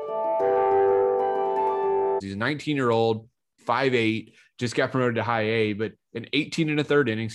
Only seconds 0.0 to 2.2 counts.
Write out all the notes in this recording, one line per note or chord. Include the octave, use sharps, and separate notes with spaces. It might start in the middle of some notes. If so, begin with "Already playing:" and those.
Already playing: A4 D5
A3
E4
D4 G4 B4
D4 A4
B3 G4
B3 A4
G3
G3 G5 B5
G3 A5 D6
A5 D6
D4
A5 D6
G3 A5 D6
G3
E4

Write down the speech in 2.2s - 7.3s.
He's a 19 year old five eight, just got promoted to high A, but in 18 and a third innings,